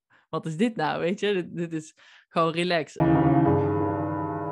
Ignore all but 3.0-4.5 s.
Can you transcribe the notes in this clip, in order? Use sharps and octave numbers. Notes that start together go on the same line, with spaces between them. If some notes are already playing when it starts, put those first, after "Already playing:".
Already playing: D#2 C#3 E3 D#4
D#2 C#3 E3
G2 D#3 G#4
D#3